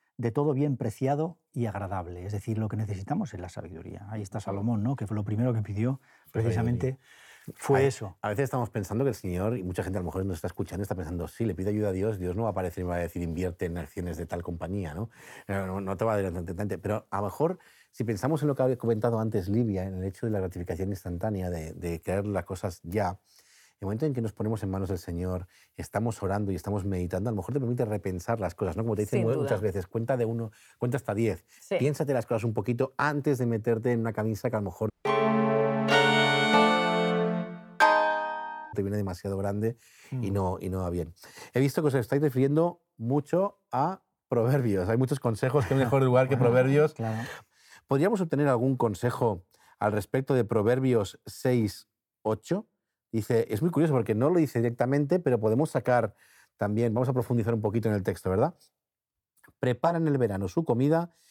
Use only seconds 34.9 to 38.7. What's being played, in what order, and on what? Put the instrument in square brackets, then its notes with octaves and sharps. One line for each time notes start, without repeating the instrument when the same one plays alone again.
[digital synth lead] C#3 [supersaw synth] A3 [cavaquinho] G4 C6 C#6
[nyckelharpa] D4 F#5 [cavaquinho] C#5 F5 A#5
[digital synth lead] F3 [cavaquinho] D5 A5
[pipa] G#3 B3 D#4 [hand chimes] A5 G6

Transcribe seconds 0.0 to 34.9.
de todo bien preciado y agradable. Es decir, lo que necesitamos es la sabiduría. Ahí está Salomón, ¿no? que fue lo primero que pidió precisamente fue eso. A veces estamos pensando que el Señor, y mucha gente a lo mejor nos está escuchando, está pensando, sí, le pido ayuda a Dios, Dios no va a aparecer y me va a decir invierte en acciones de tal compañía, ¿no? No, te va a dar tanto, Pero a lo mejor, si pensamos en lo que había comentado antes Livia, en el hecho de la gratificación instantánea, de, de crear las cosas ya, el momento en que nos ponemos en manos del Señor, estamos orando y estamos meditando, a lo mejor te permite repensar las cosas, ¿no? Como te dicen muchas veces, cuenta de uno, cuenta hasta diez. Piénsate las cosas un poquito antes de meterte en una camisa que a lo mejor